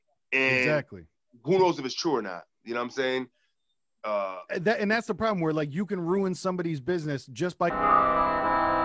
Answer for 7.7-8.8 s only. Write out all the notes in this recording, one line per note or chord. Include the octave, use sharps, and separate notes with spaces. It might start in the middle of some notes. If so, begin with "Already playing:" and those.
Already playing: G2 E3 G#3 C4
G#4
G4
E4
G#2 E3 G#3 C4 E4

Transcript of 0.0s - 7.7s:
and exactly. Who knows if it's true or not? You know what I'm saying? Uh, that, and that's the problem where like you can ruin somebody's business just by